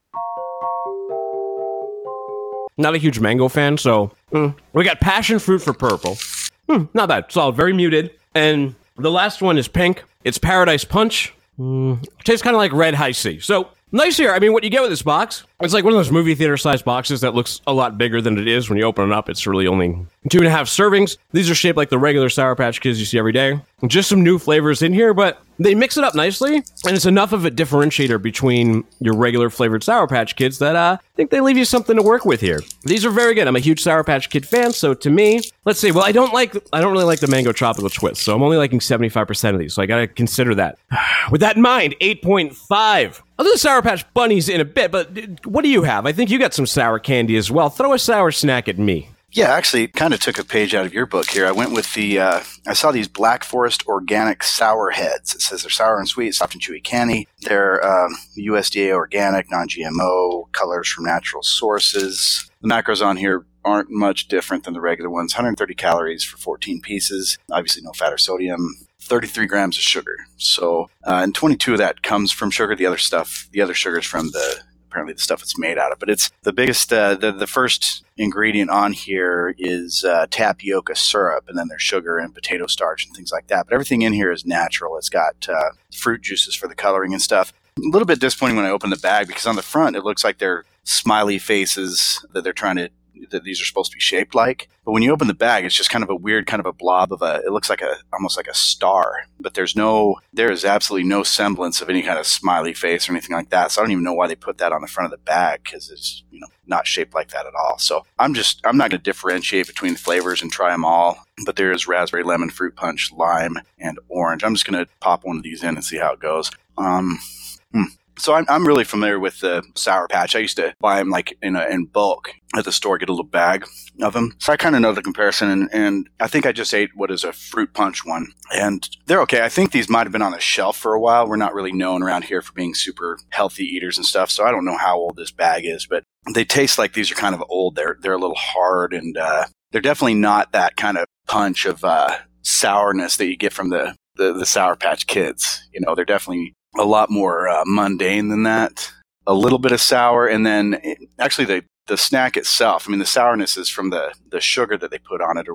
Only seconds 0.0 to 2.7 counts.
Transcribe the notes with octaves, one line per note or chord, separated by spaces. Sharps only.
F5 A#5 C#6
C5
F5 A#5 C#6
G4
A#4 E5 G5
G4
A#4 E5 G5
G#4
C5 G5 C6
G#4
C5 G5